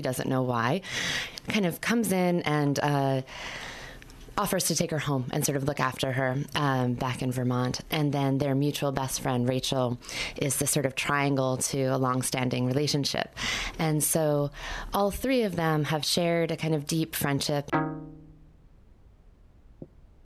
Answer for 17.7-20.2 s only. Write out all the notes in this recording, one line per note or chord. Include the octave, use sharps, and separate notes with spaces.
D#3 C#4 E4